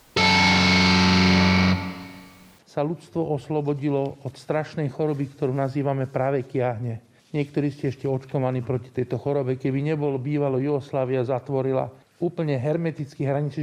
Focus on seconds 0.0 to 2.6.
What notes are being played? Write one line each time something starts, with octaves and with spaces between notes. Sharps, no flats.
F#2 A4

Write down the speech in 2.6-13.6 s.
sa ľudstvo oslobodilo od strašnej choroby, ktorú nazývame práve kiahne. Niektorí ste ešte očkovaní proti tejto chorobe. Keby nebol bývalo Jugoslávia zatvorila úplne hermeticky hranice,